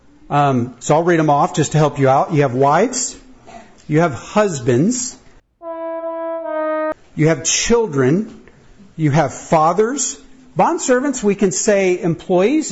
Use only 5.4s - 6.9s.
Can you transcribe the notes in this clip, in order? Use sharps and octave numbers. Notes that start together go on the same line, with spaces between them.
E4
E4
D#4